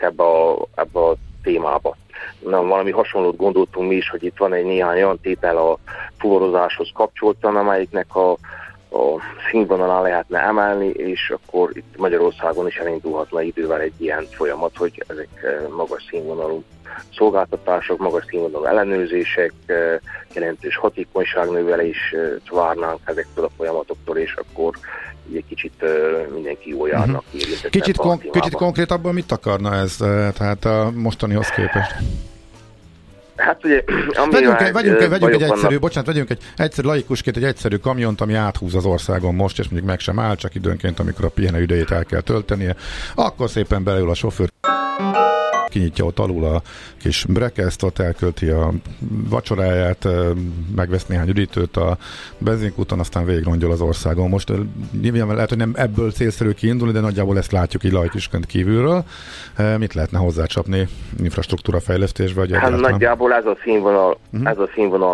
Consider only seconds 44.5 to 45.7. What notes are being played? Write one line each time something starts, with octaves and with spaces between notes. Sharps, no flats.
C#4 C#5 D5 E6
G3
A#4 B4 D#5 F#5 G#5
F5 C#6